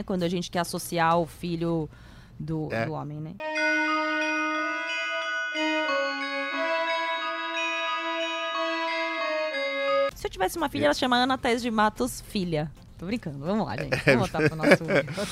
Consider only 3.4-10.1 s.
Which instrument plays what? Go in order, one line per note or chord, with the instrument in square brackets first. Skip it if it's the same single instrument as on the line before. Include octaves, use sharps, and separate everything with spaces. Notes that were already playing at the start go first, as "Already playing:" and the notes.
Already playing: [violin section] D#4 D#5
[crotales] F#6 C7 D#7
D#6
F#6 C7 D#7
[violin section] E4 E5 [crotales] F#6
[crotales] C7 D#7 F#7
F#6
[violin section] D#4 D#5 [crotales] C7 D#7 F#7
[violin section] C#4 C#5 [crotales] C#6
[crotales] G#6 C#7
[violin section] E4 E5 [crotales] C#6
[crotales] G#6 C#7
[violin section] E4 E5 [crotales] D#6
[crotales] G#6 D#7 F#7
D#6
G#6 D#7 F#7
[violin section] E4 E5 [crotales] C#6
[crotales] G#6 C7
[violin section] D#4 D#5 [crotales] C#6
[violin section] C#4 C#5 [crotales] G#6 C7
[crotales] D#6